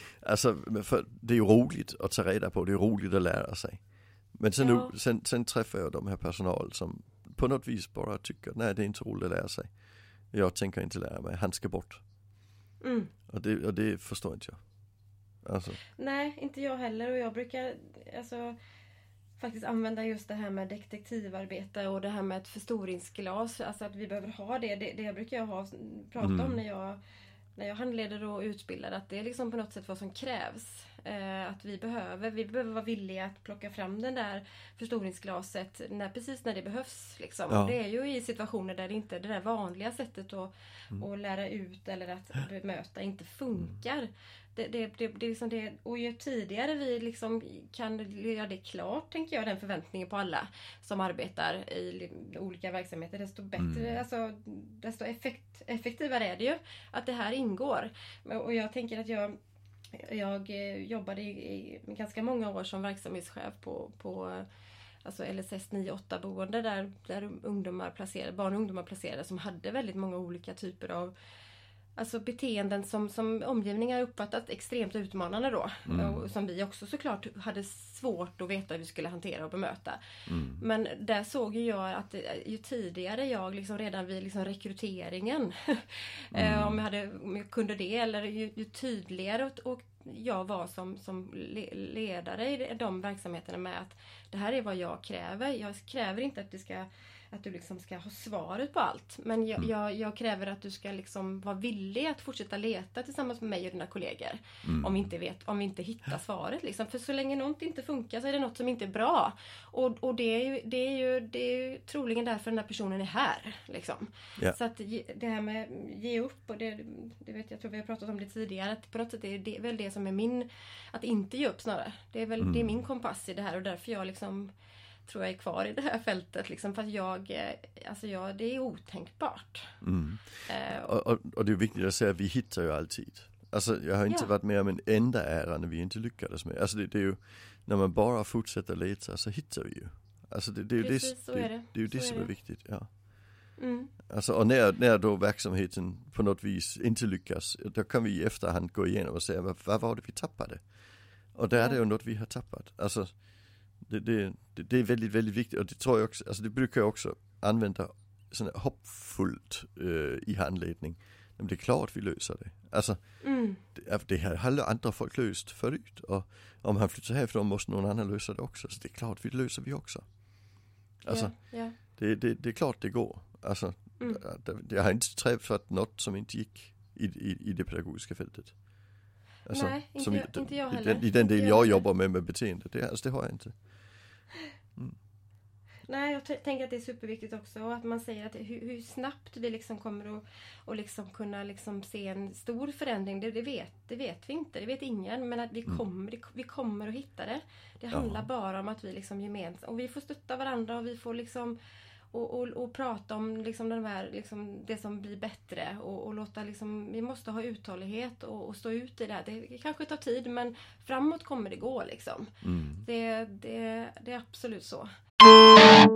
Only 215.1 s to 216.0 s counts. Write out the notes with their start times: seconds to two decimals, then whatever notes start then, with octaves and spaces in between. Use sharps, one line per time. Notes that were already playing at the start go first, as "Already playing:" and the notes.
215.21 A3 C6
215.57 G#3 D4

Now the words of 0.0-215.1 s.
Alltså det är ju roligt att ta reda på, det är roligt att lära sig. Men sen, Ja. nu, sen, sen träffar jag de här personal som på något vis bara tycker, nej det är inte roligt att lära sig. Jag tänker inte lära mig, han ska bort. Mm. Och det, och det förstår inte jag. Alltså, Nej, inte jag heller och jag brukar alltså faktiskt använda just det här med detektivarbete och det här med ett förstoringsglas. Alltså att vi behöver ha det. Det, det brukar jag ha, prata Mm. om när jag, när jag handleder och utbildar. Att det är liksom på något sätt vad som krävs. Eh, att vi behöver, vi behöver vara villiga att plocka fram den där förstoringsglaset när, precis när det behövs. Liksom. Ja. Det är ju i situationer där det inte det där vanliga sättet att, Mm. att lära ut eller att bemöta inte funkar. Det, det, det, det är liksom det, och ju tidigare vi liksom kan göra det klart, tänker jag, den förväntningen på alla som arbetar i li- olika verksamheter, desto bättre, alltså, desto effekt, effektivare är det ju att det här ingår. Och jag tänker att jag jag eh, jobbade i, i ganska många år som verksamhetschef på, på alltså LSS 9-8 boende där, där ungdomar placerade, barn och ungdomar placerades som hade väldigt många olika typer av Alltså beteenden som, som omgivningar uppfattat extremt utmanande då. Och som vi också såklart hade svårt att veta hur vi skulle hantera och bemöta. Men där såg jag att eh, ju tidigare jag liksom redan vid liksom rekryteringen, eh, om, jag hade, om jag kunde det, eller ju, ju tydligare och, och jag var som, som le, ledare i de verksamheterna med att det här är vad jag kräver. Jag kräver inte att du ska att du liksom ska ha svaret på allt. Men jag, jag, jag kräver att du ska liksom vara villig att fortsätta leta tillsammans med mig och dina kollegor. Om, vi inte vet, om vi inte hittar svaret. Liksom. För så länge något inte funkar så är det något som inte är bra. Och, och det, är ju, det, är ju, det är ju troligen därför den här personen är här. Liksom. Ja. Så att det här med ge upp, och det, det vet jag tror vi har pratat om det tidigare, att på något sätt är det väl det som är min, att inte ge upp snarare. Det är väl det är min kompass i det här och därför jag liksom tror jag är kvar i det här fältet. Liksom, för att jag, eh, alltså jag, det är otänkbart. Eh, och, och, och, och det är viktigt att säga att vi hittar ju alltid. Alltså jag har inte Ja. varit med om en enda ära när vi inte lyckades med. Alltså det, det är ju, när man bara fortsätter leta så hittar vi ju. Alltså det, det är ju Precis, det, är det. det, är ju det Så som är är viktigt. Ja. mm, Alltså, och när, när då verksamheten på något vis inte lyckas, då kan vi i efterhand gå igenom och säga vad, vad var det vi tappade? Och där är det ju något vi har tappat. Alltså, det, det, det, är väldigt, väldigt viktigt och det tror jag också, alltså det brukar jag också använda sån här hoppfullt eh, i handledning. Men det är klart vi löser det. Alltså, mm, det, det här har andra folk löst förut och om han flyttar härifrån måste någon annan lösa det också. Så det är klart vi löser vi också. Alltså, ja, ja. det, det, det är klart det går. Alltså, Mm. jag har inte träffat något som inte gick i, i, i det pedagogiska fältet. Alltså, Nej, inte jag- i, inte jag i heller. den, I den del jag jag jobbar med med beteende, det, alltså, det har jag inte. Nej, jag tänker att det är superviktigt också att man säger att hur, hur snabbt vi liksom kommer att och liksom kunna liksom se en stor förändring, det, det, vet, det vet vi inte, det vet ingen. Men att vi, kommer, det- vi kommer att hitta det. Det handlar bara om att vi liksom gemensamt, och vi får stötta varandra och vi får liksom och, och, och prata om liksom de här, liksom det som blir bättre och, och låta liksom, vi måste ha uthållighet och, och stå ut i det här. Det kanske tar tid men framåt kommer det gå liksom. Det, det, det är absolut så.